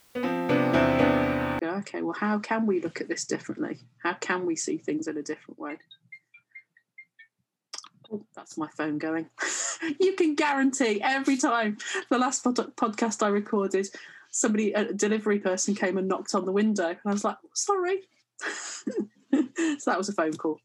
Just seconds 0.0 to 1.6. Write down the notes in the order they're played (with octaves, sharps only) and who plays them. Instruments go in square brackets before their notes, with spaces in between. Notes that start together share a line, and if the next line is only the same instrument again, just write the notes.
[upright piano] B3
F3 C4
C3 B3 D4
E2 C4 E4
E2 B3 D4